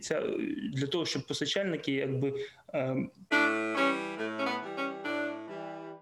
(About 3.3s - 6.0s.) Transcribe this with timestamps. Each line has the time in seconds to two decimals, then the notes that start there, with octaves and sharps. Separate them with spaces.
3.31 A2 D4
3.75 E3 G3 C#4
4.18 A2 A3
4.38 C#4
4.47 B3
4.61 E3 G3
4.76 C#4
5.04 A2 D4
5.47 E3 G3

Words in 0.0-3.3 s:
ця, для того, щоб постачальники якби.